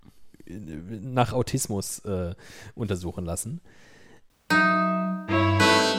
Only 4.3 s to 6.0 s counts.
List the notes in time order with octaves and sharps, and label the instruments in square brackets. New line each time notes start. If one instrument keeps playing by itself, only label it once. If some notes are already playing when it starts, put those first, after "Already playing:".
[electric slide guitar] F#3 E5 [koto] D#4
[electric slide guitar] G2 [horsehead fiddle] E4 C#5
[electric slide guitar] G3 C4 D#4 [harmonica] A3 [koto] B4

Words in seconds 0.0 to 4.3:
äh, nach Autismus äh, untersuchen lassen.